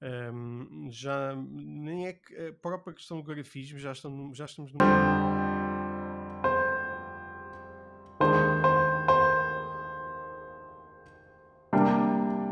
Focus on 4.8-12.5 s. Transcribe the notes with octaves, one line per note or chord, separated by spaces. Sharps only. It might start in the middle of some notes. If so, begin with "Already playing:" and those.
Already playing: F2 D3 G3 C5
C5
D#2 D#3 G#3 D4 C5
C5
C5
C3 G3 A#3 D4